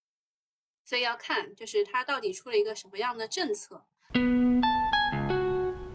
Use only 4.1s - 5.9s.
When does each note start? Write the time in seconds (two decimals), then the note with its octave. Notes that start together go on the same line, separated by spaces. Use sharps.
4.15 B3
4.63 A5
4.93 G#5
5.12 C#2
5.30 F#4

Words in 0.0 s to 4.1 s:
所以要看就是它到底出了一个什么样的政策。